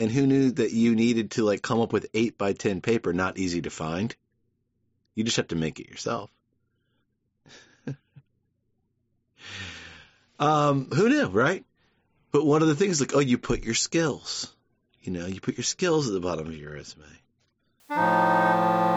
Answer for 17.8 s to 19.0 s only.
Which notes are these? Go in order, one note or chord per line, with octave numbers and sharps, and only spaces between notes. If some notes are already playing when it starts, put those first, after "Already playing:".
D4
A2 F3 D#4